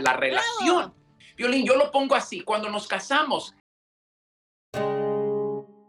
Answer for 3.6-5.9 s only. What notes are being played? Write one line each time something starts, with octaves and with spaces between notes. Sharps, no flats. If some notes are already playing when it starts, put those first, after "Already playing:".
C#3 G3 G#3